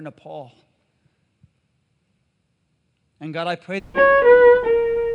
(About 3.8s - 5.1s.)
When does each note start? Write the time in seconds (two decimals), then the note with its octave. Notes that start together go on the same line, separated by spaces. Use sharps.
3.96 C#5
4.25 B4
4.66 A#4